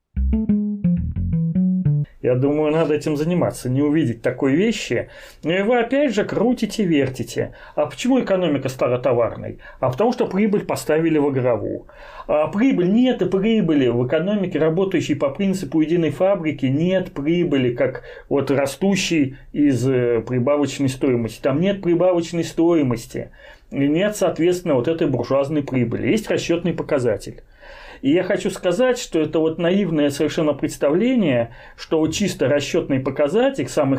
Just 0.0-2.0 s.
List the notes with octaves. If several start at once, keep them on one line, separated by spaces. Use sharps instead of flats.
C2
A3
G#3
F3
D#1
F1
E3
F#3
D3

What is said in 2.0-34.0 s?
Я думаю, надо этим заниматься, не увидеть такой вещи. Но и вы опять же крутите, вертите. А почему экономика стала товарной? А потому что прибыль поставили в игровую. А прибыль нет и прибыли в экономике, работающей по принципу единой фабрики, нет прибыли, как вот растущей из прибавочной стоимости. Там нет прибавочной стоимости. И нет, соответственно, вот этой буржуазной прибыли. Есть расчетный показатель. И я хочу сказать, что это вот наивное совершенно представление, что чисто расчетный показатель самый